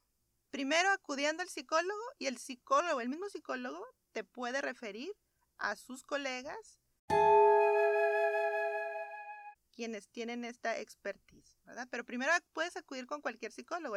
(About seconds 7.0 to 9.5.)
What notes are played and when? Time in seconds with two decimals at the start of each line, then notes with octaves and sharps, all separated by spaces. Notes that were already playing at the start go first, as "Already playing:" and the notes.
7.10 G#4 E5 G#5 A5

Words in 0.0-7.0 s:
Primero acudiendo al psicólogo y el psicólogo, el mismo psicólogo, te puede referir a sus colegas